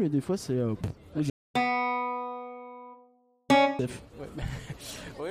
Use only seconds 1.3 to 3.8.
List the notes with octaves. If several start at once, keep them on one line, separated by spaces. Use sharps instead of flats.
B3
C#4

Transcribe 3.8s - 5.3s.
Ouais, mais- ouais,